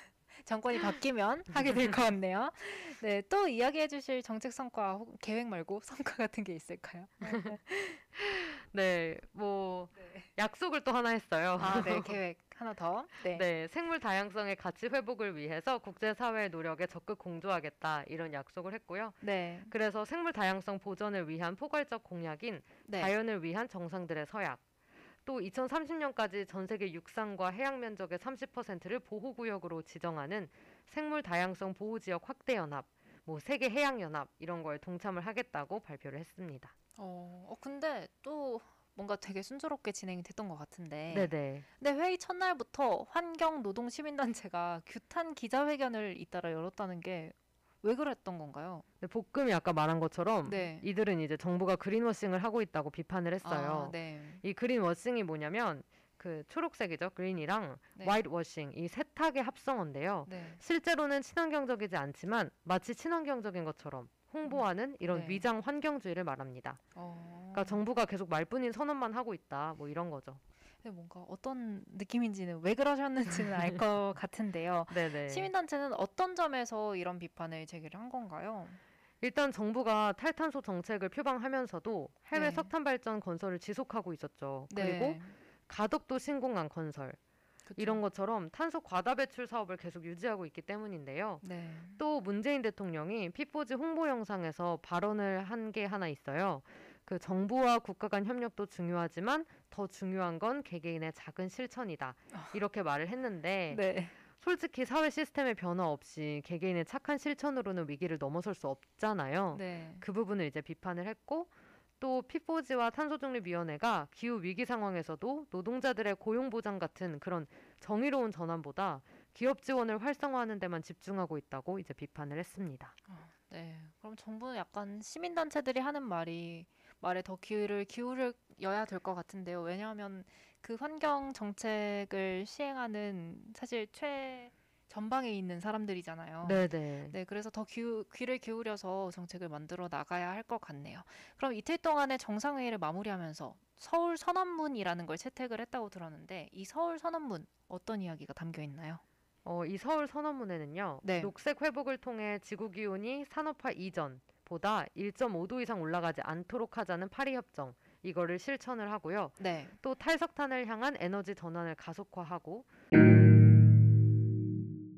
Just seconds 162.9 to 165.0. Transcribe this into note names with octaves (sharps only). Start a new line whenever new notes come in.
A2 D#3 F#3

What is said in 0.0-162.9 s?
정권이 바뀌면 하게 될 것 같네요. 네, 또 이야기해 주실 정책 성과 계획 말고 성과 같은 게 있을까요? 네, 뭐 약속을 또 하나 했어요. 아, 네, 계획 하나 더. 네. 네, 생물 다양성의 가치 회복을 위해서 국제사회의 노력에 적극 공조하겠다 이런 약속을 했고요. 네. 그래서 생물 다양성 보전을 위한 포괄적 공약인 네. 자연을 위한 정상들의 서약. 또 2030년까지 전 세계 육상과 해양 면적의 30%를 보호구역으로 지정하는 생물 다양성 보호 지역 확대 연합, 뭐 세계 해양 연합 이런 거에 동참을 하겠다고 발표를 했습니다. 어, 어, 근데 또 뭔가 되게 순조롭게 진행이 됐던 것 같은데. 네네. 근데 회의 첫날부터 환경 노동 시민단체가 규탄 기자회견을 잇따라 열었다는 게 왜 그랬던 건가요? 네, 볶음이 아까 말한 것처럼 네. 이들은 이제 정부가 그린워싱을 하고 있다고 비판을 했어요. 아, 네. 이 그린워싱이 뭐냐면 그 초록색이죠. 그린이랑 네. 화이트워싱 이 세탁의 합성어인데요. 네. 실제로는 친환경적이지 않지만 마치 친환경적인 것처럼 홍보하는 이런 네. 위장 환경주의를 말합니다. 어. 그러니까 정부가 계속 말뿐인 선언만 하고 있다. 뭐 이런 거죠. 근데 뭔가 어떤 느낌인지는 왜 그러셨는지는 알 것 같은데요. 네네. 시민단체는 어떤 점에서 이런 비판을 제기를 한 건가요? 일단 정부가 탈탄소 정책을 표방하면서도 해외 네. 석탄 발전 건설을 지속하고 있었죠. 그리고 네. 가덕도 신공항 건설 그쵸. 이런 것처럼 탄소 과다 배출 사업을 계속 유지하고 있기 때문인데요. 네. 또 문재인 대통령이 피포지 홍보 영상에서 발언을 한 게 하나 있어요. 그 정부와 국가 간 협력도 중요하지만 더 중요한 건 개개인의 작은 실천이다. 이렇게 말을 했는데 네. 솔직히 사회 시스템의 변화 없이 개개인의 착한 실천으로는 위기를 넘어설 수 없잖아요. 네. 그 부분을 이제 비판을 했고 또 피포지와 탄소중립위원회가 기후 위기 상황에서도 노동자들의 고용 보장 같은 그런 정의로운 전환보다 기업 지원을 활성화하는 데만 집중하고 있다고 이제 비판을 했습니다. 네. 그럼 정부는 약간 시민 단체들이 하는 말이 말에 더 귀를 기울여야 될 것 같은데요. 왜냐하면 그 환경 정책을 시행하는 사실 최 전방에 있는 사람들이잖아요. 네네. 네, 그래서 더 귀, 귀를 기울여서 정책을 만들어 나가야 할 것 같네요. 그럼 이틀 동안의 정상회의를 마무리하면서 서울 선언문이라는 걸 채택을 했다고 들었는데 이 서울 선언문 어떤 이야기가 담겨 있나요? 어, 이 서울 선언문에는요. 네. 녹색 회복을 통해 지구 기온이 산업화 이전 보다 1.5도 이상 올라가지 않도록 하자는 파리 협정 이거를 실천을 하고요. 네. 또 탈석탄을 향한 에너지 전환을 가속화하고